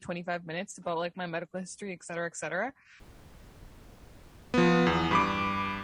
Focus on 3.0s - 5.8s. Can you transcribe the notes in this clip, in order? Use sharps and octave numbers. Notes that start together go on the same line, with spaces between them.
F3 B3
E2
G2 B5 D6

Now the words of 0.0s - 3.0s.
25 minutes about like my medical history, et cetera, et cetera.